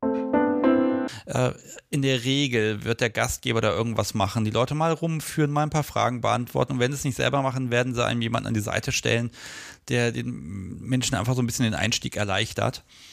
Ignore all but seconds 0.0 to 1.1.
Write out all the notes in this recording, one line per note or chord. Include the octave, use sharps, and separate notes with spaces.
A3 C4
B3 D4
C4 E4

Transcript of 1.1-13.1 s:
Äh, in der Regel wird der Gastgeber da irgendwas machen, die Leute mal rumführen, mal ein paar Fragen beantworten. Und wenn sie es nicht selber machen, werden sie einem jemanden an die Seite stellen, der den Menschen einfach so ein bisschen den Einstieg erleichtert.